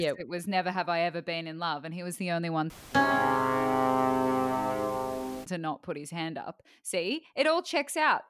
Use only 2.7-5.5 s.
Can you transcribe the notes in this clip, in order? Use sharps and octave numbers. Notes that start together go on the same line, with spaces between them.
G#2 C3 C#4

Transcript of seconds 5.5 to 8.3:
to not put his hand up. See, it all checks out.